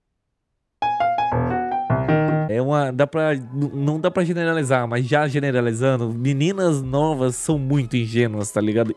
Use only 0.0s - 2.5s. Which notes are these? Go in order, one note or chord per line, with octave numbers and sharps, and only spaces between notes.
G#5
F5
G#5
E1
F#4
G5
C2
D#3
D#3